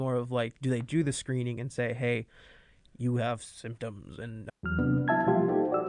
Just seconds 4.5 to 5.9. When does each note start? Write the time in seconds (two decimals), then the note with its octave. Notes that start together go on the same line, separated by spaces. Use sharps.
4.63 E2 F#3 F6
4.79 C3 B3 D4
5.08 F#3 E4 E5 A5 G#6
5.26 B2 F3 G3 A#3 F4 G4
5.48 D#4 F#4 G4 A4 C5
5.70 F#4 D5 E6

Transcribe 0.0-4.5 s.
more of like do they do the screening and say, hey, you have symptoms and